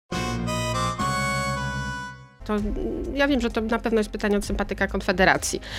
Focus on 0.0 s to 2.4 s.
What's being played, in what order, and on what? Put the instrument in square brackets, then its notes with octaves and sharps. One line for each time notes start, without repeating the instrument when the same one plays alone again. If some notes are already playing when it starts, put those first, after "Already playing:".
[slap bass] A#1 A2 F3 [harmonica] F#4 C5
[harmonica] D#5 B5
G#3 C4 D6
[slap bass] C2 C#3 G#3 [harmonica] C#5 F#5 C#6
[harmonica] B4